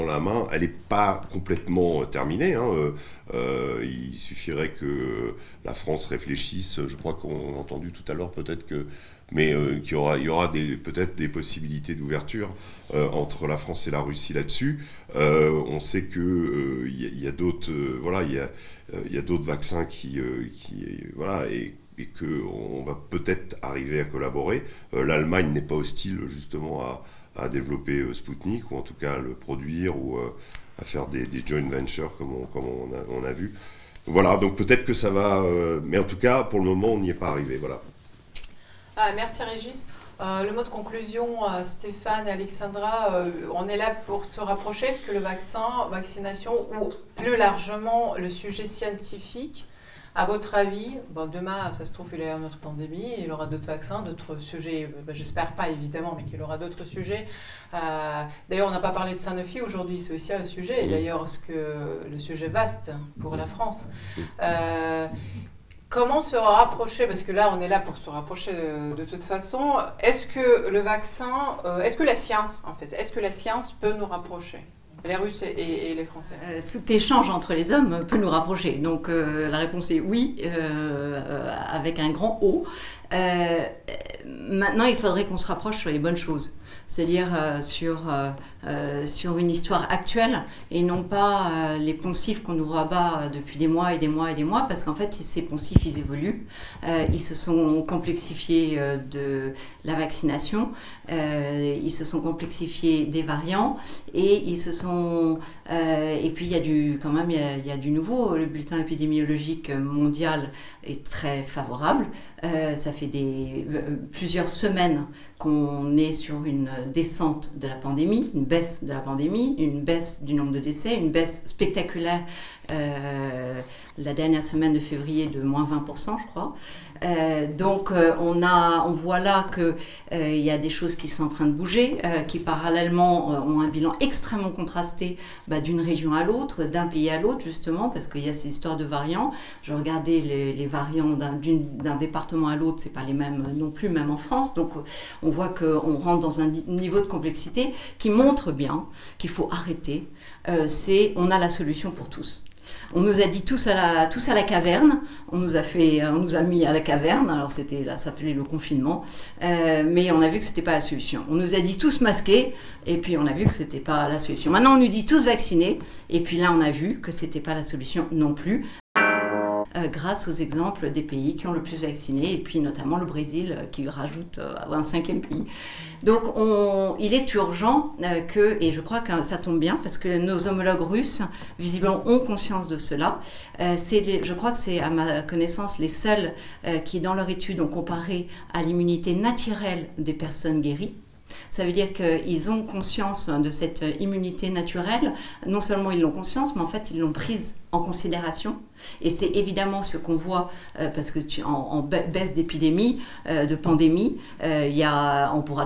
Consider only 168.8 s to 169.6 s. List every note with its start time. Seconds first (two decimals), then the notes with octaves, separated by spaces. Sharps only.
168.96 G#2 F#3 A3 D4 G4
169.30 G#2